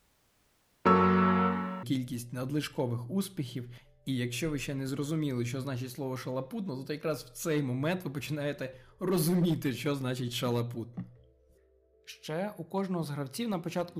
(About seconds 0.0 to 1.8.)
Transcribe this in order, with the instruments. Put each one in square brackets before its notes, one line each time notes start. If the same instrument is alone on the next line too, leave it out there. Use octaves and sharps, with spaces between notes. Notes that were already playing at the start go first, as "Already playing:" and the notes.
[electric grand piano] F#2 F#3 A#3 A4 C#5 E6